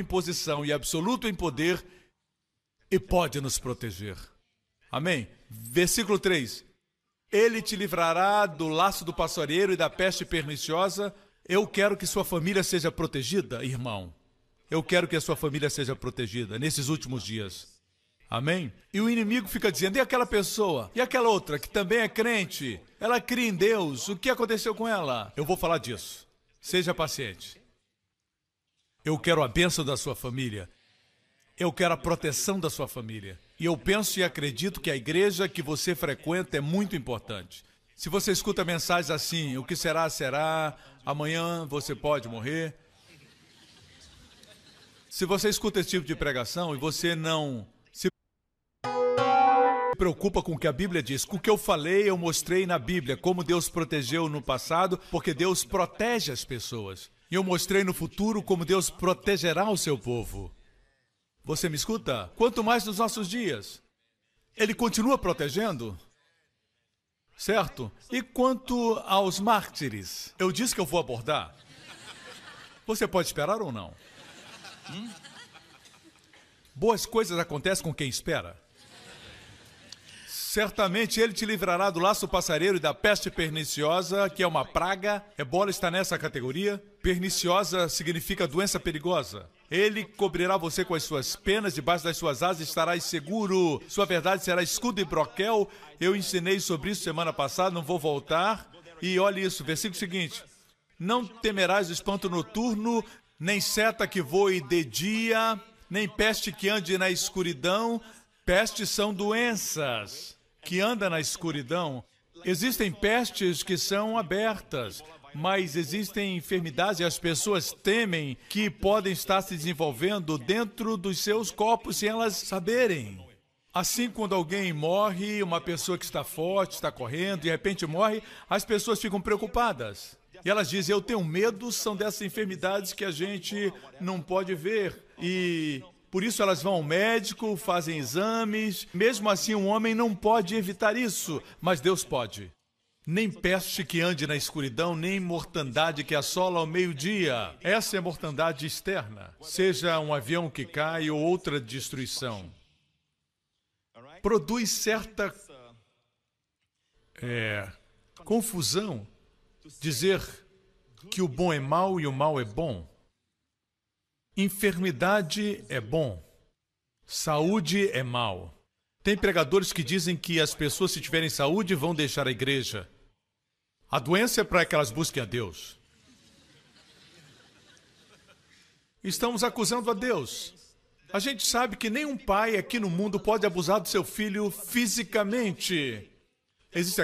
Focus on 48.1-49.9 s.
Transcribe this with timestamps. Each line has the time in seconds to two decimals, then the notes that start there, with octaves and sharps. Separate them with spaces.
48.84 B3 G#4
49.17 C4 C#4
49.47 B4 D#6
49.63 A4 G5 B5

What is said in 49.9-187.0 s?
preocupa com o que a Bíblia diz. Com o que eu falei, eu mostrei na Bíblia como Deus protegeu no passado, porque Deus protege as pessoas. E eu mostrei no futuro como Deus protegerá o seu povo. Você me escuta? Quanto mais nos nossos dias. Ele continua protegendo? Certo? E quanto aos mártires? Eu disse que eu vou abordar. Você pode esperar ou não? Hum? Boas coisas acontecem com quem espera. Certamente ele te livrará do laço passareiro e da peste perniciosa, que é uma praga. Ebola está nessa categoria. Perniciosa significa doença perigosa. Ele cobrirá você com as suas penas, debaixo das suas asas estarás seguro. Sua verdade será escudo e broquel. Eu ensinei sobre isso semana passada, não vou voltar. E olhe isso, versículo seguinte: Não temerás o espanto noturno, nem seta que voe de dia, nem peste que ande na escuridão. Pestes são doenças que anda na escuridão, existem pestes que são abertas. Mas existem enfermidades e as pessoas temem que podem estar se desenvolvendo dentro dos seus corpos sem elas saberem. Assim, quando alguém morre, uma pessoa que está forte, está correndo, de repente morre, as pessoas ficam preocupadas. E elas dizem: Eu tenho medo, são dessas enfermidades que a gente não pode ver. E por isso elas vão ao médico, fazem exames. Mesmo assim, um homem não pode evitar isso, mas Deus pode. Nem peste que ande na escuridão, nem mortandade que assola ao meio-dia. Essa é a mortandade externa, seja um avião que cai ou outra destruição produz certa é, confusão dizer que o bom é mal e o mal é bom. Enfermidade é bom, saúde é mal. Tem pregadores que dizem que as pessoas, se tiverem saúde, vão deixar a igreja. A doença é para que elas busquem a Deus. Estamos acusando a Deus. A gente sabe que nenhum pai aqui no mundo pode abusar do seu filho fisicamente. Existem